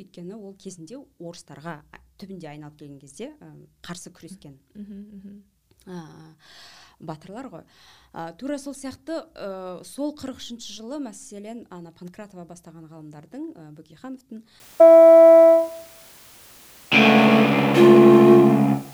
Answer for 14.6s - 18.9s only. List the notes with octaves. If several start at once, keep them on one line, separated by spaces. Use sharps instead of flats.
E4
C#2 D3 A3
A3 F4